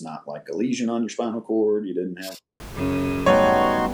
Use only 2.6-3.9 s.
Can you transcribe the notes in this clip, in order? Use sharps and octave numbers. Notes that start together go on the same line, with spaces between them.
F#2 C#3
G3 A3 B3 D#4 F#4 C#5 C6